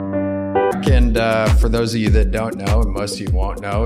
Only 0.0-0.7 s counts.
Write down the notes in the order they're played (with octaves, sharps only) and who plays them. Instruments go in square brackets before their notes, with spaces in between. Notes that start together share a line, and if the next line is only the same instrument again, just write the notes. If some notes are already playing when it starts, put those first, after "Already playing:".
Already playing: [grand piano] G2
D4
G4 B4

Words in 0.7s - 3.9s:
back. And uh, for those of you that don't know, and most of you won't know,